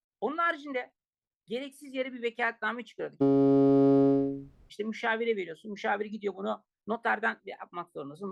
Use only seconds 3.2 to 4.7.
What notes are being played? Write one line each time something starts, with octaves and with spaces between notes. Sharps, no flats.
C#3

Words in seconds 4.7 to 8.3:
İşte müşavire veriyorsun. Müşavir gidiyor bunu noterden yapmak zorundasın.